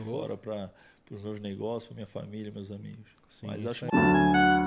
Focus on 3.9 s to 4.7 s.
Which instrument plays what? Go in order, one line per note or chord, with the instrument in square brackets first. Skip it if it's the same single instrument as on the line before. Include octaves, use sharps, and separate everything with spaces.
[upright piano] D2 D3 F#3 [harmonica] A5
[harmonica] G#5
F#5